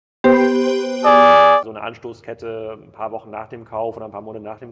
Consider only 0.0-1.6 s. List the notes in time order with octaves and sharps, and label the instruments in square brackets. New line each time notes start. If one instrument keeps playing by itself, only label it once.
[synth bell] B3 G4 C5
[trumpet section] G#4 D5